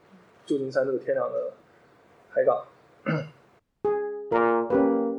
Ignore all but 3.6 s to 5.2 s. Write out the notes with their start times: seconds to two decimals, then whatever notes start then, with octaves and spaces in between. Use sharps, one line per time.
3.85 G#4
4.32 A#2 A#4
4.70 A#3 C#4 G4 B4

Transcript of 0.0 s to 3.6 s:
旧金山这个天然的海港。